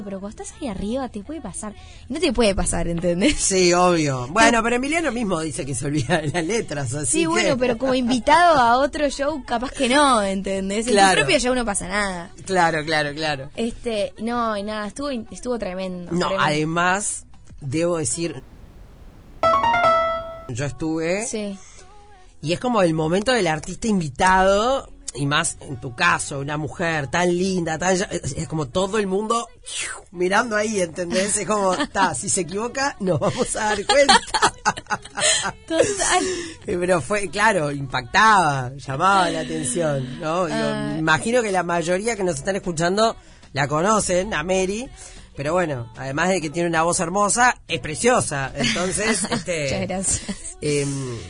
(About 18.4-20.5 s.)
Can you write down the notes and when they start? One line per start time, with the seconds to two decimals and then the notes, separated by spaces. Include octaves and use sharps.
19.43 E5
19.53 C#6
19.63 A#5
19.73 F5
19.84 E5